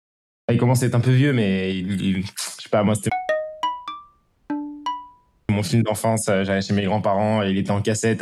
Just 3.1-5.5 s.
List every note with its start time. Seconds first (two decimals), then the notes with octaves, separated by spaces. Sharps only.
3.11 F#5
3.29 D#5
3.63 B5
3.88 D6
4.50 D4
4.86 B5